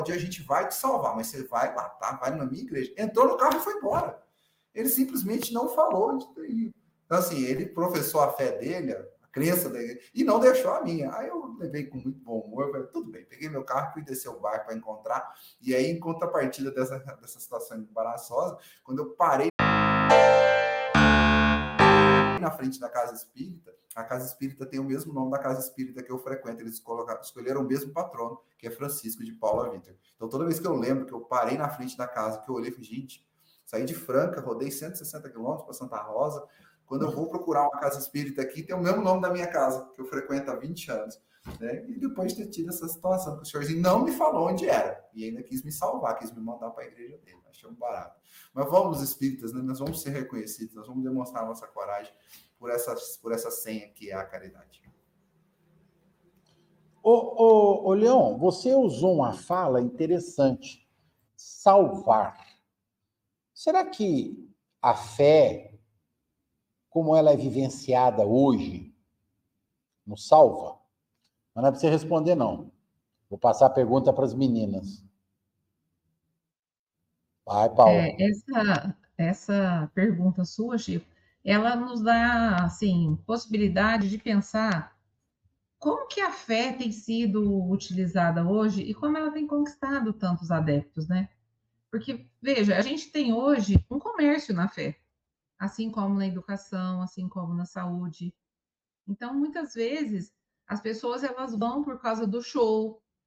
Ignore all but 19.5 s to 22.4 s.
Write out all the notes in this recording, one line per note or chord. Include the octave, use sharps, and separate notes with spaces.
G#1
A#4 C5 D5 E5 G5 A5
D2 F#6
G#1 G4 A5